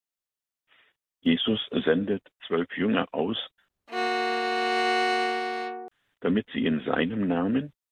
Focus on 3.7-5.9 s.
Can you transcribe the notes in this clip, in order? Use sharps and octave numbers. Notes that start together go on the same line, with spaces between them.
A#3 F#4